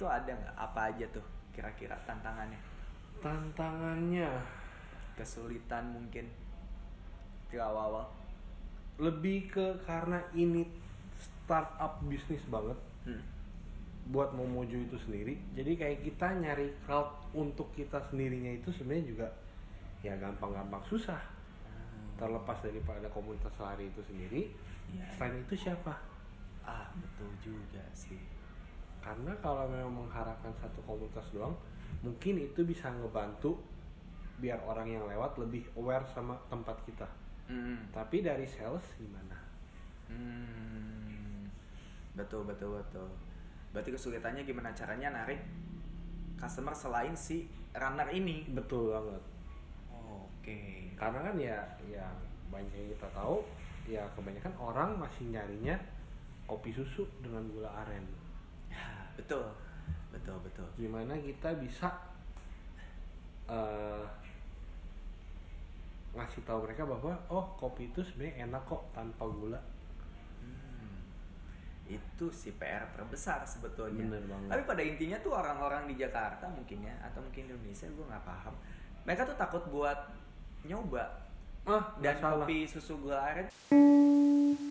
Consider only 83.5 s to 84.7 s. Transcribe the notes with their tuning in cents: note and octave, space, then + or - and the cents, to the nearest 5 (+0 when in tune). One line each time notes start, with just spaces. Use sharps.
D4 -40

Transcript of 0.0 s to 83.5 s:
ada nggak apa aja tuh kira-kira tantangannya? Tantangannya Kesulitan mungkin di awal-awal. lebih ke karena ini startup bisnis banget Hmm. buat Momojo itu sendiri. Jadi kayak kita nyari crowd untuk kita sendirinya itu sebenarnya juga ya gampang-gampang susah. Terlepas daripada komunitas lari itu sendiri, Iya. selain itu siapa? Ah betul juga sih. Karena kalau memang mengharapkan satu komunitas doang, mungkin itu bisa ngebantu biar orang yang lewat lebih aware sama tempat kita. Hmm. Tapi dari sales gimana? Hmm, betul betul betul. Berarti kesulitannya gimana caranya narik customer selain si runner ini? Betul banget. Oke. karena kan ya ya banyak yang kita tahu ya kebanyakan orang masih nyarinya kopi susu dengan gula aren betul, betul betul. gimana kita bisa eh, ngasih tahu mereka bahwa oh kopi itu sebenarnya enak kok tanpa gula Hmm. Itu si PR terbesar sebetulnya. Bener banget. Tapi pada intinya tuh orang-orang di Jakarta mungkin ya atau mungkin di Indonesia gue nggak paham. Mereka tuh takut buat nyoba ah dan kopi susu gula aren